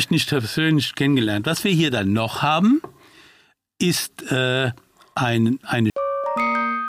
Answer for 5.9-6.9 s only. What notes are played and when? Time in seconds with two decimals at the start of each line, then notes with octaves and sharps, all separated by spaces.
5.96 C#5 D6
6.24 D5 A#5
6.36 A#3 D#6 C7 C#7
6.55 D#6 G6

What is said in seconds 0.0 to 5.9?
ich nicht persönlich kennengelernt. Was wir hier dann noch haben, ist äh, ein, eine